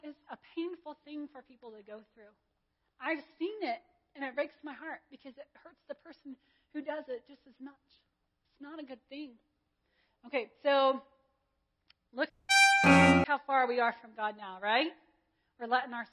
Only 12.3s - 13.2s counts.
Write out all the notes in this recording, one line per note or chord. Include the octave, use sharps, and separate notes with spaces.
G5
F2 C#4 A#4 E5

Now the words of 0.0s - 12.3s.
It's a painful thing for people to go through. I've seen it, and it breaks my heart because it hurts the person who does it just as much. It's not a good thing. Okay, so look